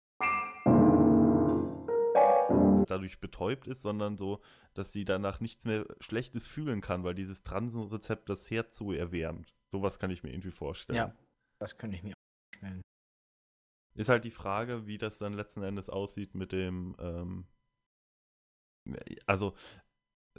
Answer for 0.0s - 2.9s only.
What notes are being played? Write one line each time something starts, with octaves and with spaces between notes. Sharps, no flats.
D6 C7 D7 E7
F#1 F2 A#2 D3 D#3
A#4
B4 C#5 D5 F5 G5 G#5
A#1 F2 A#2 G3